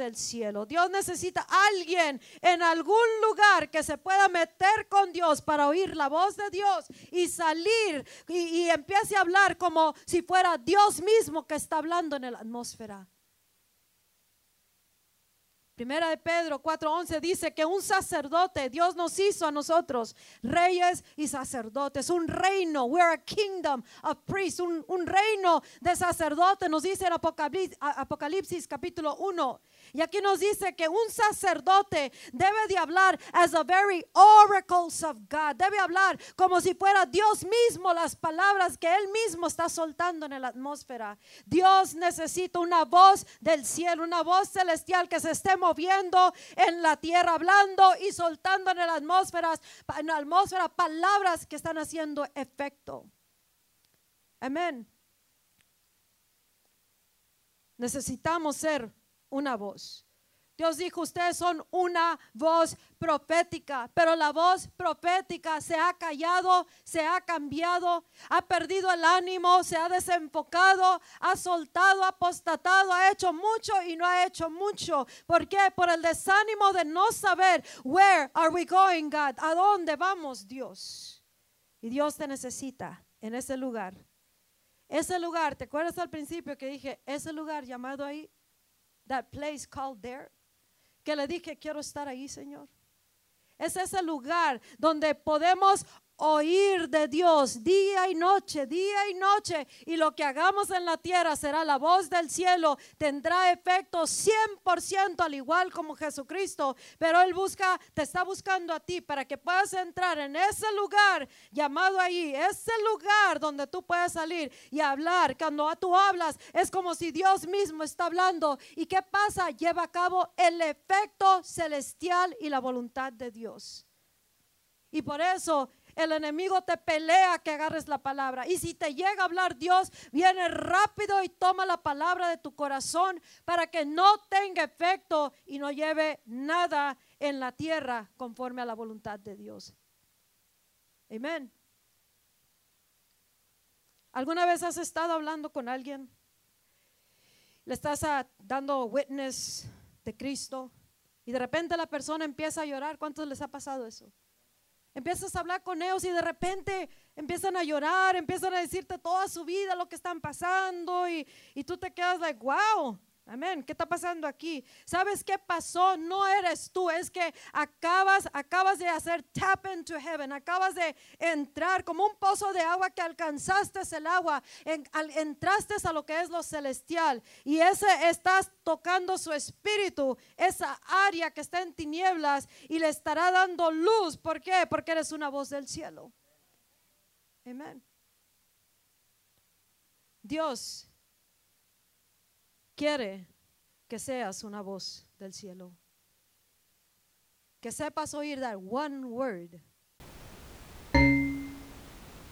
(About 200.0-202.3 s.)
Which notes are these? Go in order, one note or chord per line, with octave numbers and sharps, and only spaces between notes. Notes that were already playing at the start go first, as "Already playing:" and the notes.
C2 C#4 A#5 C7